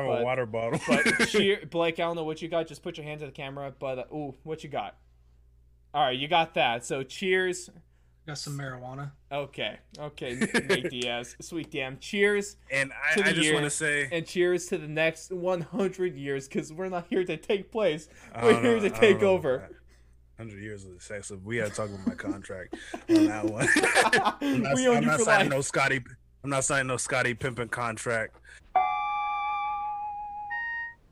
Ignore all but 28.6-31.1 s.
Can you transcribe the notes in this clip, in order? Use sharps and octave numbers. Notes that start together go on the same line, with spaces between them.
F#5 G#5 D6
A#5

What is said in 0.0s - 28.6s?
I have but a water bottle. but cheer, Blake, I don't know what you got. Just put your hand to the camera. But uh, ooh, what you got? All right, you got that. So cheers. Got some marijuana. Okay, okay, Nate Diaz, sweet damn. Cheers and I, to the I just want to say, and cheers to the next 100 years, because we're not here to take place. We're here know- to take over. Hundred years of excessive. We had to talk about my contract on that one. I'm not, we own I'm you not for signing life. no Scottie. I'm not signing no Scottie Pippen contract.